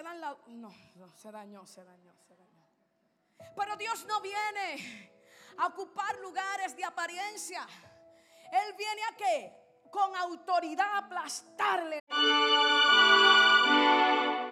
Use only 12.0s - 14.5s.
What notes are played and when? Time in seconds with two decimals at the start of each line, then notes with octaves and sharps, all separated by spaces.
12.12 D4 A4 D6 F#6
12.87 A3 E4 G4
13.63 B3 D4 F#4 A4